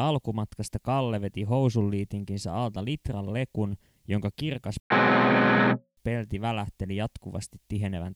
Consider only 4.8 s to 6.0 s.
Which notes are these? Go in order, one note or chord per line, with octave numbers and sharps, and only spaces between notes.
B2 F#3 G#3 C4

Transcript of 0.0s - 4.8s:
alkumatkasta Kalle veti housunliitinkinsä alta litran lekun, jonka kirkas